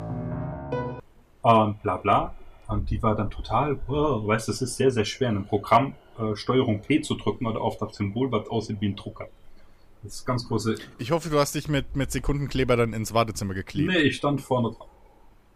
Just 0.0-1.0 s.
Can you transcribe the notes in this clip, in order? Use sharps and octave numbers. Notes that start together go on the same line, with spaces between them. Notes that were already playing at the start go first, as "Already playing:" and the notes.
Already playing: A1
B2
C#2
C#2
B2 B4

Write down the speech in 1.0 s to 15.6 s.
Und bla bla. Und die war dann total, oh, weißt du, es ist sehr, sehr schwer, in einem Programm äh, Steuerung P zu drücken oder auf das Symbol, was aussieht wie ein Drucker. Das ist ganz große. Ich hoffe, du hast dich mit, mit Sekundenkleber dann ins Wartezimmer geklebt. Nee, ich stand vorne dran.